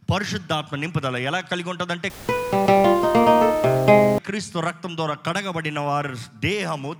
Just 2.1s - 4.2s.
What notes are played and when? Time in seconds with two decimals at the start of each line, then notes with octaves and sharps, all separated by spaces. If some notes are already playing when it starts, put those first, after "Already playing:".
2.29 B4
2.53 G3
2.68 G3
2.84 F4
3.03 D#4
3.15 A#3
3.27 D#4
3.41 A4
3.64 C3
3.88 G#3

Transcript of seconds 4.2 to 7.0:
క్రీస్తు రక్తం ద్వారా కడగబడిన వారి దేహము